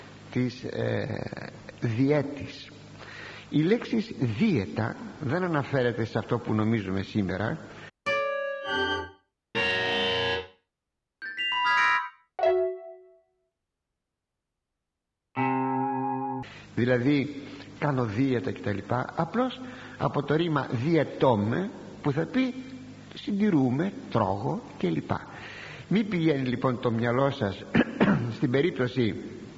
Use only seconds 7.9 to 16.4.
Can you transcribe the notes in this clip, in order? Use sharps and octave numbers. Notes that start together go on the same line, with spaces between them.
C#5 D5
F2 D4 G4 F#6 G6
A#4 C#5
G6 A6
B6 F7
B5
D#6 F6 G#6 B6
C6 E6 G6 A#6 C#7 D7
F#4 E5
C3 G#5